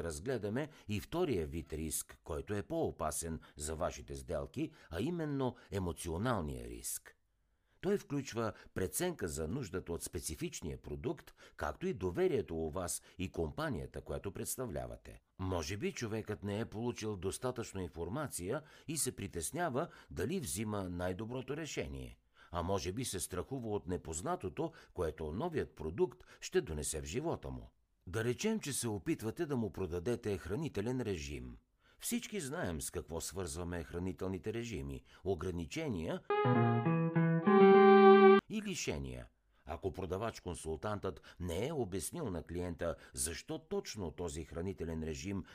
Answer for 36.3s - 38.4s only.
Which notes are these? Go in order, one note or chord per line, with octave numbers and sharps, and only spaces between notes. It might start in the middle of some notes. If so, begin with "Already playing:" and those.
Already playing: G#4
B2
A#2
E3
E3
G#3 G4
G3
G#3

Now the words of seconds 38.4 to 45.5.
и лишения– ако продавач-консултантът не е обяснил на клиента защо точно този хранителен режим